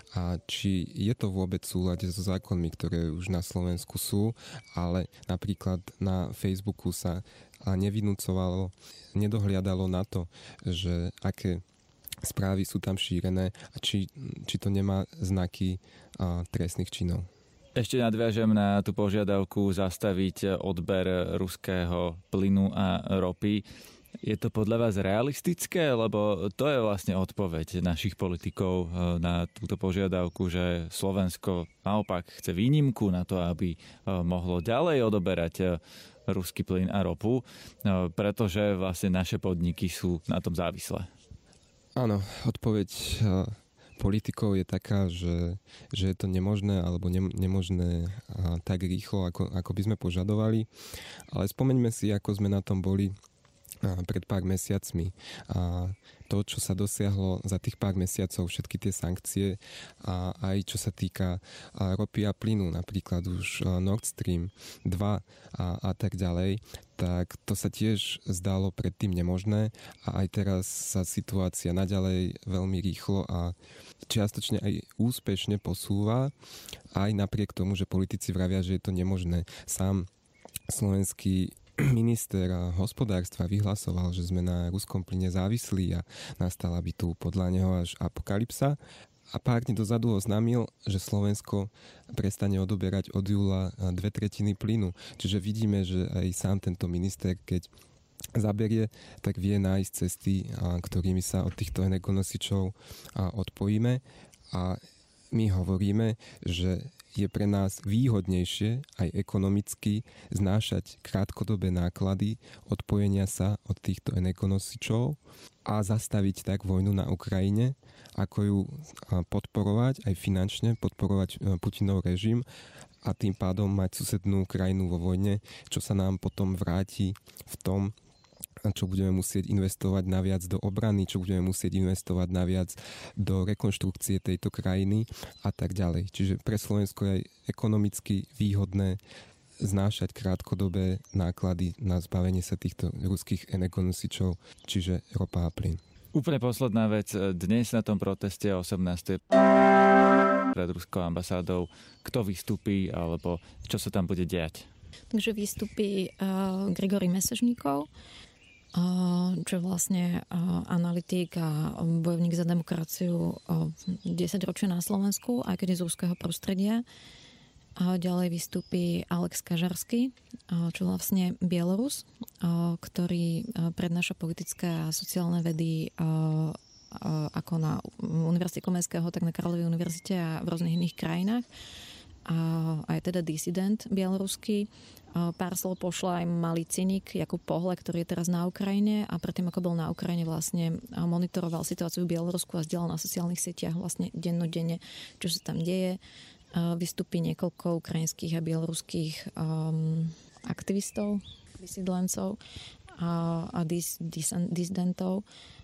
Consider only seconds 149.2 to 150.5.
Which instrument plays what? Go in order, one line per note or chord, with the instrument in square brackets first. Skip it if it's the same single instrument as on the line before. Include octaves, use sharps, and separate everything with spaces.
[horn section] G3 [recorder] C4 [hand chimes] E5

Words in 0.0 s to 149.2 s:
a či je to vôbec v súlade so zákonmi, ktoré už na Slovensku sú, ale napríklad na Facebooku sa nevinúcovalo, nedohliadalo na to, že aké správy sú tam šírené a či, či to nemá znaky trestných činov. Ešte nadviažem na tú požiadavku zastaviť odber ruského plynu a ropy. Je to podľa vás realistické? Lebo to je vlastne odpoveď našich politikov eh, na túto požiadavku, že Slovensko naopak chce výnimku na to, aby eh, mohlo ďalej odoberať eh, ruský plyn a ropu, pretože vlastne naše podniky sú na tom závislé. Áno, odpoveď politikov je taká, že, že je to nemožné alebo ne, nemožné tak rýchlo, ako, ako by sme požadovali. Ale spomeňme si, ako sme na tom boli pred pár mesiacmi. A to, čo sa dosiahlo za tých pár mesiacov, všetky tie sankcie a aj čo sa týka ropy a plynu, napríklad už Nord Stream 2 a, a tak ďalej, tak to sa tiež zdalo predtým nemožné a aj teraz sa situácia naďalej veľmi rýchlo a čiastočne aj úspešne posúva, aj napriek tomu, že politici vravia, že je to nemožné. Sám slovenský minister hospodárstva vyhlasoval, že sme na ruskom plyne závislí a nastala by tu podľa neho až apokalypsa. A pár dní dozadu oznámil, že Slovensko prestane odoberať od júla dve tretiny plynu. Čiže vidíme, že aj sám tento minister, keď zaberie, tak vie nájsť cesty, ktorými sa od týchto energonosičov odpojíme a my hovoríme, že je pre nás výhodnejšie aj ekonomicky znášať krátkodobé náklady odpojenia sa od týchto energonosičov a zastaviť tak vojnu na Ukrajine, ako ju podporovať aj finančne, podporovať e, Putinov režim a tým pádom mať susednú krajinu vo vojne, čo sa nám potom vráti v tom, čo budeme musieť investovať naviac do obrany, čo budeme musieť investovať naviac do rekonštrukcie tejto krajiny a tak ďalej. Čiže pre Slovensko je ekonomicky výhodné znášať krátkodobé náklady na zbavenie sa týchto ruských energonosičov, čiže ropa a plyn. Úplne posledná vec. Dnes na tom proteste 18.